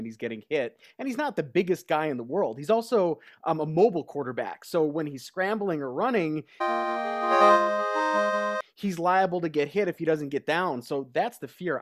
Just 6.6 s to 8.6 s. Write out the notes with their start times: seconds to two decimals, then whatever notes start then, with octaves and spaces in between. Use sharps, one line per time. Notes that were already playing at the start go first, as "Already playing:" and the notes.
Already playing: F4 D#5 G5
6.68 A#3
6.87 A#3
7.04 G#4
7.22 F4
7.31 C#5
7.40 G#3 C5 D#5
7.59 G#3
7.78 G#4
7.95 D#4
8.14 G#3
8.33 G#3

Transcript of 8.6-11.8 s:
he's liable to get hit if he doesn't get down. So that's the fear.